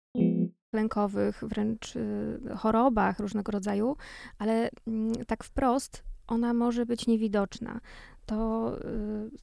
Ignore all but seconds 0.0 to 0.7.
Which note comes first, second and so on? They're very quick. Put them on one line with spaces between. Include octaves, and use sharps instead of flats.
B3 G#3 F3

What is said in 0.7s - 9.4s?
lękowych, wręcz e, chorobach różnego rodzaju, ale mm, tak wprost ona może być niewidoczna to, y,